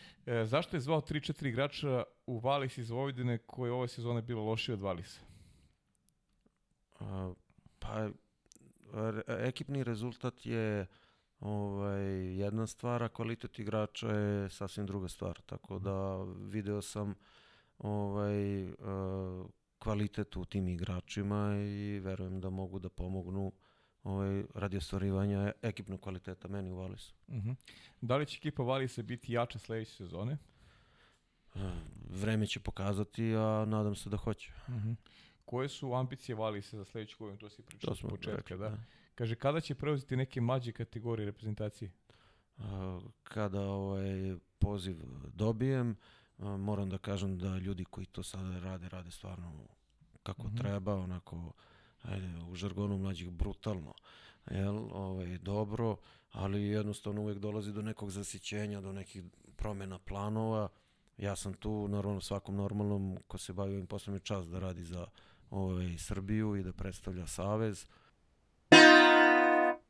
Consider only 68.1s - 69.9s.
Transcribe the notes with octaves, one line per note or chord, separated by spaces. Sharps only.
B3 D#4 F4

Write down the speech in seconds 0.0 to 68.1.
E, zašto je zvao 3-4 igrača u Valis iz Vojvodine koje ove sezone bilo lošije od Valisa? A, pa, re, ekipni rezultat je ovaj, jedna stvar, a kvalitet igrača je sasvim druga stvar. Tako da video sam ovaj, uh, kvalitet u tim igračima i verujem da mogu da pomognu ovaj, radi ostvarivanja ekipnog kvaliteta meni u Valisu. Uh -huh. Da li će ekipa Valisa biti jača sledeće sezone? Uh, vreme će pokazati, a nadam se da hoće. Uh -huh. Koje su ambicije Valisa za sledeću godinu? To si pričao od početka, rekli, da. da. Kaže, kada će preuzeti neke mlađe kategorije reprezentacije? Uh, kada ovaj poziv dobijem, uh, moram da kažem da ljudi koji to sada rade, rade stvarno kako mm -hmm. treba, onako ajde, u žargonu mlađih brutalno, jel, ovaj, dobro, ali jednostavno uvek dolazi do nekog zasićenja, do nekih promena planova. Ja sam tu, naravno, svakom normalnom ko se bavi ovim poslovnim čas da radi za ovaj, Srbiju i da predstavlja Savez,